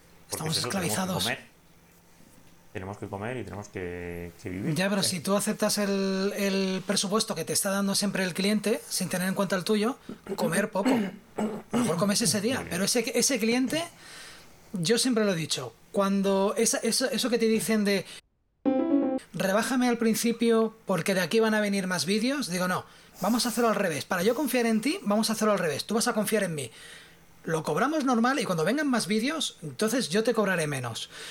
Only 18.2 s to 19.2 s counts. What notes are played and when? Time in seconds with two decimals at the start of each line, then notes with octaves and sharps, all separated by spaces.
18.65 C4
18.79 E4
18.90 C#4
19.02 C4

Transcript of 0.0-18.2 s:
Porque Estamos es eso, tenemos que esclavizados. comer. Tenemos que comer y tenemos que, que vivir. Ya, pero si tú aceptas el, el presupuesto que te está dando siempre el cliente, sin tener en cuenta el tuyo, comer poco. A lo Mejor comes ese día. Pero ese, ese cliente yo siempre lo he dicho, cuando esa- eso, eso que te dicen de